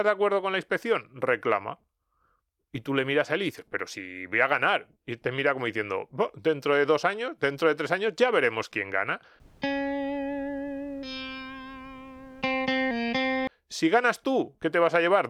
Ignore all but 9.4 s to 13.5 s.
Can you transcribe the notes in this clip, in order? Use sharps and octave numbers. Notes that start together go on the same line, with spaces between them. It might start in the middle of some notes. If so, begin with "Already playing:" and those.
C#4
C4
C4
C4
A#3
C4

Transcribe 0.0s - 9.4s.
de acuerdo con la inspección, reclama. Y tú le miras a él y dices, pero si voy a ganar. Y te mira como diciendo, "Bo, dentro de dos años, dentro de tres años, ya veremos quién gana.